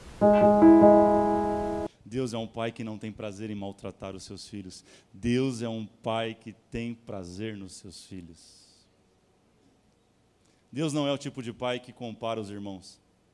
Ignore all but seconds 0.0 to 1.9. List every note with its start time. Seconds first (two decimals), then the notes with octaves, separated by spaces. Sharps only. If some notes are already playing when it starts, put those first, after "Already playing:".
0.21 G#3
0.41 G#3
0.62 E4
0.81 G#3